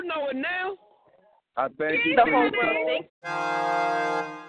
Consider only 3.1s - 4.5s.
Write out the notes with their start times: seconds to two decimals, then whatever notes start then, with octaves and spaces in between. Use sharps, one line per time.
3.24 D#3 F3 C5 F5 G#5